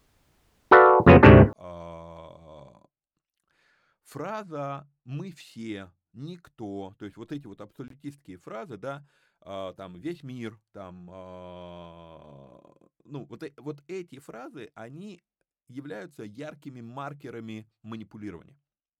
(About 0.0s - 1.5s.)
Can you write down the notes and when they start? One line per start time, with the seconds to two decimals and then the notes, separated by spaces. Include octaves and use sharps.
0.71 F#4 A4 B4 D5 F5
1.06 F2 C#3 F#3 B3
1.23 D2 G#2 C3 A3 D4